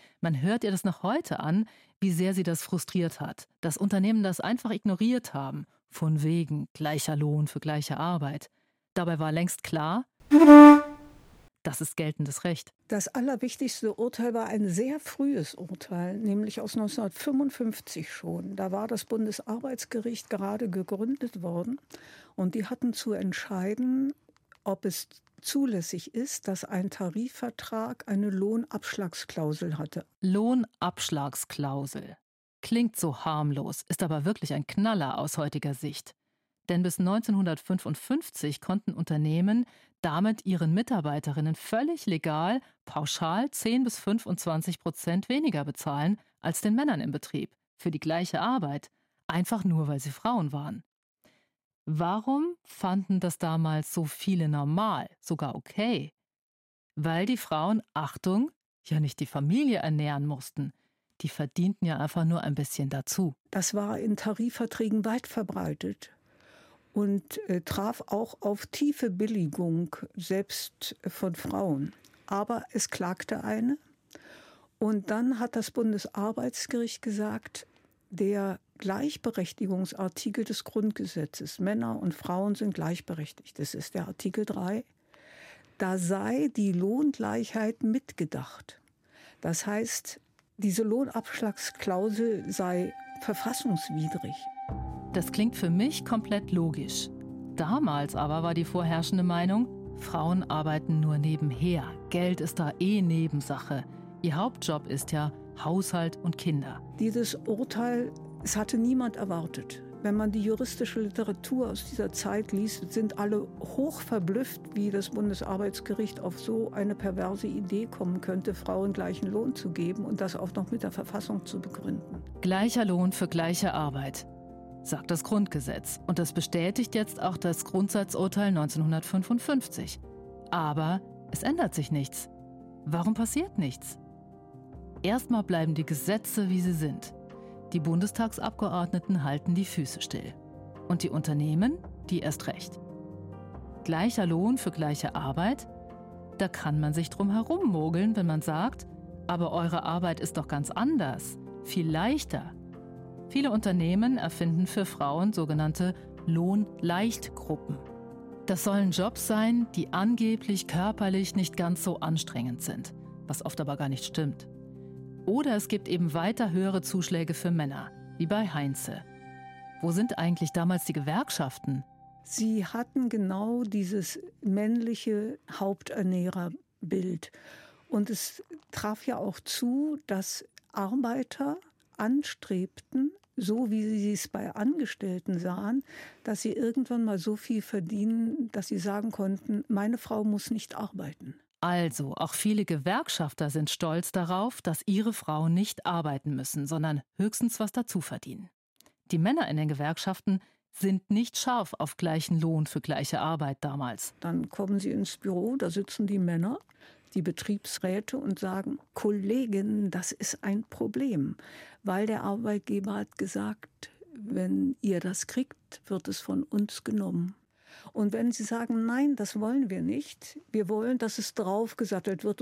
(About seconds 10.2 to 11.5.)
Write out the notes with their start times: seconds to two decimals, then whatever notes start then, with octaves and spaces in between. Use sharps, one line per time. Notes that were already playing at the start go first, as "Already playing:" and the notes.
10.32 D4
10.39 E4
10.46 D4